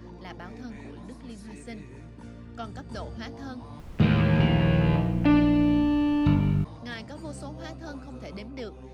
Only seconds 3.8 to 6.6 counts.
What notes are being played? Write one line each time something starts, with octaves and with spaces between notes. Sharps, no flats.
D#2 A2 E3 G#3
A#1 E3
D4
G1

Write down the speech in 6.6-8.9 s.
Ngài có vô số hóa thân không thể đếm được,